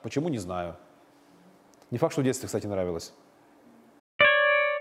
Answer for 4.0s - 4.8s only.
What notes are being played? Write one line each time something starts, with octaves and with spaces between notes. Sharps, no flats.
C#5 D5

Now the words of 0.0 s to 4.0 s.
Почему, не знаю. Не факт, что в детстве, кстати, нравилось.